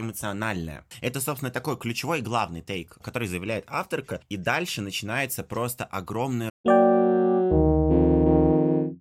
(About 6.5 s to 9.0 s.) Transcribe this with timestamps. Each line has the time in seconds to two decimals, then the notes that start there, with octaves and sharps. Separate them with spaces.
6.66 F#3 A#3 D5 G5
7.51 D2 D#3
7.90 F2
8.25 F2